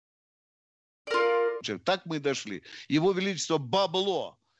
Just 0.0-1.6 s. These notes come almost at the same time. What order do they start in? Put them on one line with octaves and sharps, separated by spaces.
D5 A#4 F4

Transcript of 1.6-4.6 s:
человек, так мы и дошли. Его Величество бабло,